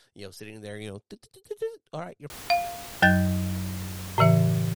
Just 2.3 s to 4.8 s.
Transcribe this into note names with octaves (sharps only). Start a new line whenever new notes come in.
F5
F#2 F#3 G6 A6
A2 C#3 E3 E5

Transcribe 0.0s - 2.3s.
you know, sitting there, you know, all right, your